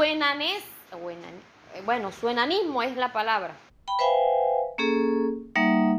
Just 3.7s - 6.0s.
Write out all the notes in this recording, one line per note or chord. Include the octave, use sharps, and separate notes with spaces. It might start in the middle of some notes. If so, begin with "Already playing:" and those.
G5 B5
B4 C5 E5 F5 G5 G#5
A#3 C#4 G#4 A4
G3 A#3 D#4 E5 F#5